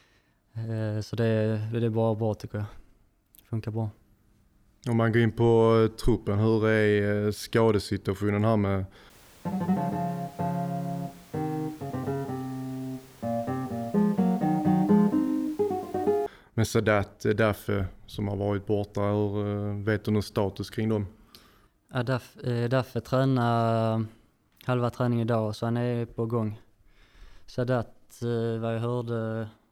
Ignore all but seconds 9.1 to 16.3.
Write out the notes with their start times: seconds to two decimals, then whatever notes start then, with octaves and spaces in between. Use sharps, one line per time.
9.45 F3
9.52 F#3
9.60 F3
9.68 F#3
9.76 C#3 F3
9.92 C#3 F3
10.39 C#3 F3
11.34 C3 D#3
11.81 C#3
11.93 C3
12.07 C#3
12.28 C3
13.22 A#2
13.47 C3
13.70 A#2
13.94 F3 G#3
14.18 F#3 A#3
14.41 D#3 F#3
14.65 D#3 F#3
14.89 F3 G#3
15.12 C4 D#4
15.59 G#4
15.70 F#4
15.83 F4
15.94 D#4 F#4
16.06 F4 G#4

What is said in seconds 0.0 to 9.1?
Eh, så det, det är bara bra tycker jag. Det funkar bra. Om man går in på truppen, hur är skadesituationen här med,